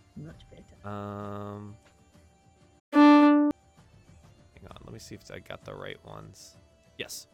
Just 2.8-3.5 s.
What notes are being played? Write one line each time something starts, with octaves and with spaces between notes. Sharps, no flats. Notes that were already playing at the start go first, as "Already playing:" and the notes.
D4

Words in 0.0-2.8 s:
Much better. Um